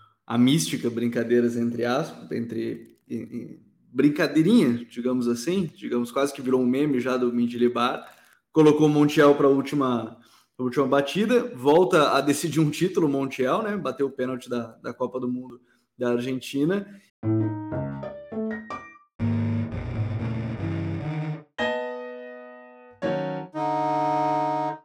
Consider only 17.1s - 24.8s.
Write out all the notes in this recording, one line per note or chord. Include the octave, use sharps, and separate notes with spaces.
A2
D#4
C#2
D5
A3
A#6
D6
D#2 G#2 A#3
A#1 F2 B2
D1 G#2 B2
E2 A#2 C#3 A3
G2 C#3 E3
D3 D#3
B3 D#5 G#5 A5 A#6 G7
D#3 F3 F#3 C#4 C#5
D3 D#4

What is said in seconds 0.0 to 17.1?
a mística, brincadeiras entre aspas, entre brincadeirinha, digamos assim, digamos quase que virou um meme já do Mindilibar, colocou o Montiel para a última, última batida, volta a decidir um título, Montiel, né? Bateu o pênalti da, da Copa do Mundo da Argentina.